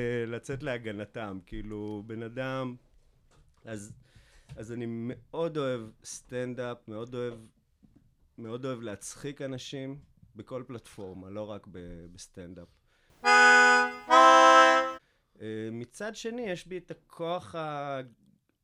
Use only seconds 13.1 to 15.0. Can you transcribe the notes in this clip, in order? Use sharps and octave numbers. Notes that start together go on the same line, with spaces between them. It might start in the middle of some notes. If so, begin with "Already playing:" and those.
B3 G#4
C4 E4